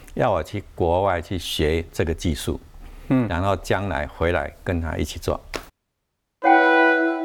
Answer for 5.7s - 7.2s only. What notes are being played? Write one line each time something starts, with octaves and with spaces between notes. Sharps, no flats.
E4 B4 C#5 F#5 G5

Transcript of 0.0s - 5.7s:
要我去国外去学这个技术，嗯，然后将来回来跟他一起做，